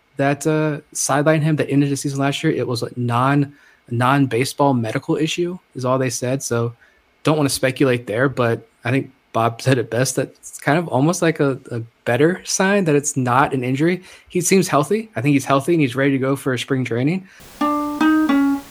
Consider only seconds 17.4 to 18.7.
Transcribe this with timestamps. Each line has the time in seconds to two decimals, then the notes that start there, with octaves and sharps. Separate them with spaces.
17.61 D4
18.01 D#4
18.29 C#4